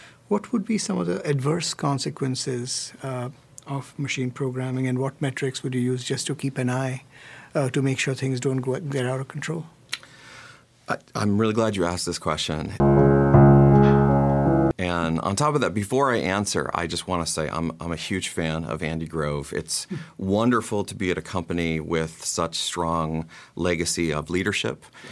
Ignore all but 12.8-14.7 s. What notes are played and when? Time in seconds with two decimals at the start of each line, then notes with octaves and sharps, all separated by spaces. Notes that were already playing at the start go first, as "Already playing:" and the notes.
Already playing: C#2 G#3
12.97 C#3
13.34 C#2
13.71 G#3
14.09 C#4
14.45 E3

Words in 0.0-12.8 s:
what would be some of the adverse consequences uh, of machine programming, and what metrics would you use just to keep an eye uh, to make sure things don't go, get out of control? I, am really glad you asked this question.